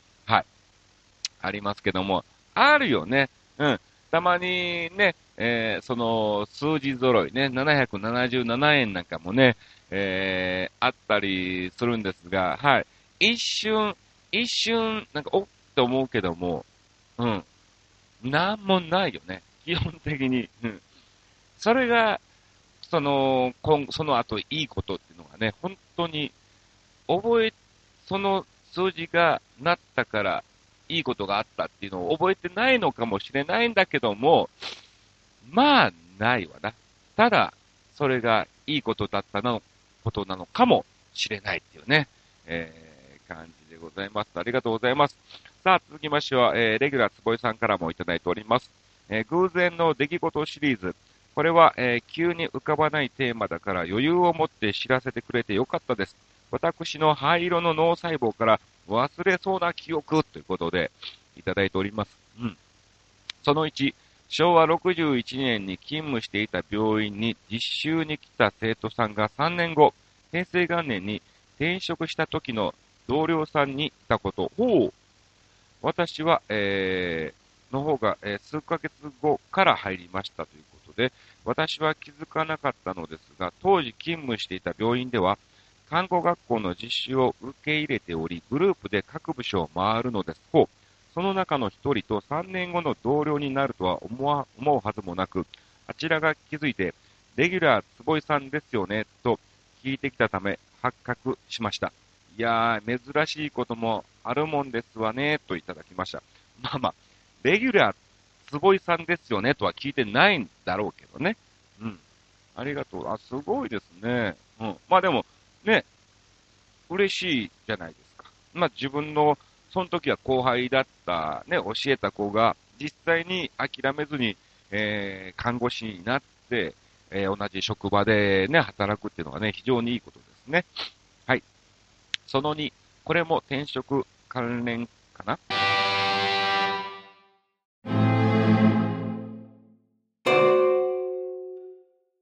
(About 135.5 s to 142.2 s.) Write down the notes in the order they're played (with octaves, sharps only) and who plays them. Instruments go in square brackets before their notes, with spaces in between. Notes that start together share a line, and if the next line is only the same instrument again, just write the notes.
[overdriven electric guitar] G4 B4
[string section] A2 F3 A3 C4 G#4
[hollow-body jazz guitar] F#4 C5 D5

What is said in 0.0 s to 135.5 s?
はい。ありますけども、あるよね。うん。たまにね、えー、その数字揃いね、777円なんかもね、えー、あったりするんですが、はい。一瞬、一瞬、なんか、おって思うけども、うん。なんもないよね。基本的に。うん。それが、その、今、その後いいことっていうのがね、本当に、覚え、その数字がなったからいいことがあったっていうのを覚えてないのかもしれないんだけども、まあ、ないわな。ただ、それがいいことだったの、ことなのかもしれないっていうね、えー、感じでございます。ありがとうございます。さあ、続きましては、えー、レギュラーつぼいさんからもいただいております。えー、偶然の出来事シリーズ。これは、えー、急に浮かばないテーマだから余裕を持って知らせてくれてよかったです。私の灰色の脳細胞から忘れそうな記憶ということでいただいております。うん。その1、昭和61年に勤務していた病院に実習に来た生徒さんが3年後、平成元年に転職した時の同僚さんにいたこと。ほう私は、えー、の方が、えー、数ヶ月後から入りましたということで、私は気づかなかったのですが、当時勤務していた病院では、看護学校の実習を受け入れており、グループで各部署を回るのです。ほう。その中の一人と3年後の同僚になるとは思わ思うはずもなく、あちらが気づいて、レギュラー坪井さんですよね、と聞いてきたため、発覚しました。いやー、珍しいこともあるもんですわね、といただきました。まあまあ、レギュラー坪井さんですよね、とは聞いてないんだろうけどね。うん。ありがとう。あ、すごいですね。うん。まあでも、ね、嬉しいじゃないですか。まあ自分の、その時は後輩だった、ね、教えた子が、実際に諦めずに、えー、看護師になって、えー、同じ職場でね、働くっていうのがね、非常にいいことですね。はい。その2、これも転職関連かな？